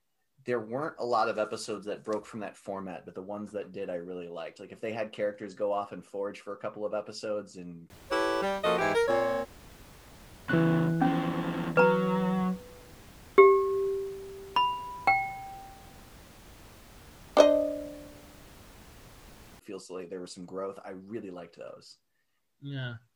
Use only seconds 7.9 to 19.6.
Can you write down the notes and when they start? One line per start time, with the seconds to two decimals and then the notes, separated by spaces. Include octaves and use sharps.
8.11 E4 G4 A4 B4 C#5
8.42 G3
8.64 F3 A#3 C#4 F#4 A4 D#5
8.79 G#2 E3 G#3 E4 G4
8.95 A#4
9.08 A#2 C4 C#5
10.49 E2 C#3 E3 F#6
11.01 E2 F3 C#4
11.77 F#3 B4 A#5
13.38 G4
14.56 B5
15.07 G5
17.37 D4 C5 D#5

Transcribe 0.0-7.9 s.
there weren't a lot of episodes that broke from that format but the ones that did i really liked. Like if they had characters go off and forage for a couple of episodes and